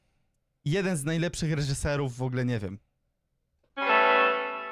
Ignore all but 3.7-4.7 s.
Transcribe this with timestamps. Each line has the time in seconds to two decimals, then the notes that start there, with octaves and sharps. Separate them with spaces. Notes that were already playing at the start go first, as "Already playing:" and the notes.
3.78 C#4
3.82 G3
3.86 B3
3.89 A3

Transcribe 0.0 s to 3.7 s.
jeden z najlepszych reżyserów w ogóle, nie wiem,